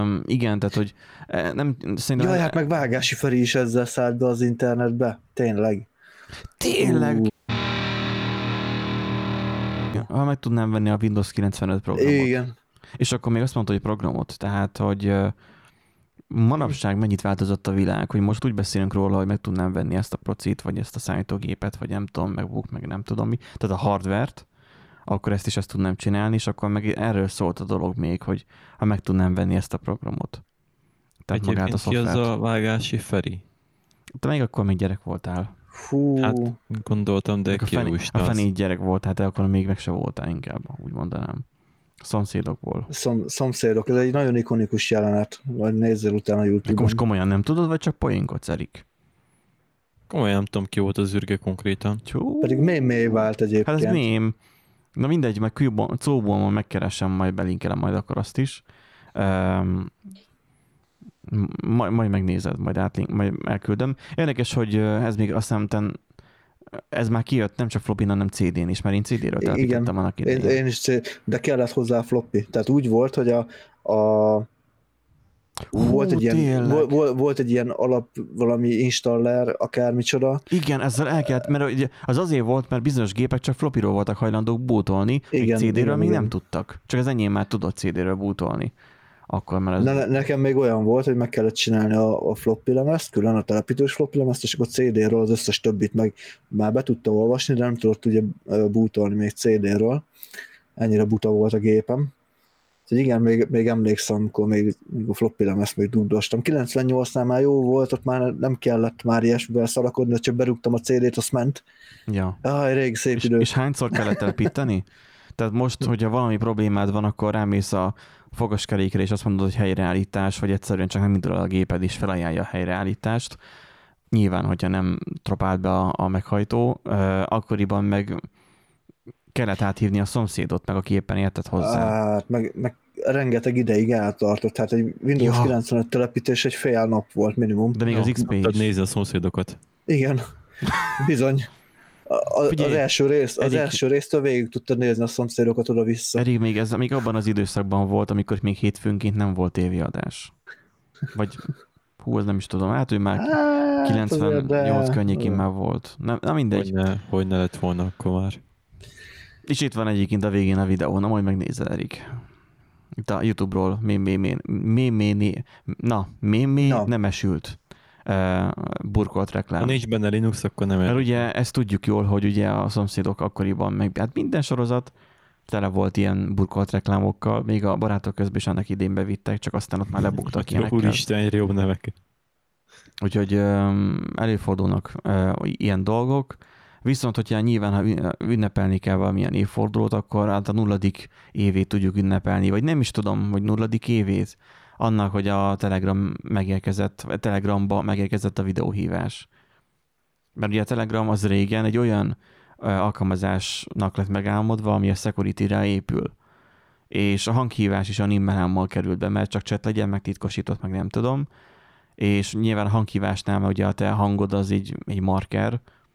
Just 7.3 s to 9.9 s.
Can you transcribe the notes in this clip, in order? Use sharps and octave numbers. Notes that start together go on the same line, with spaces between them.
A#2 G3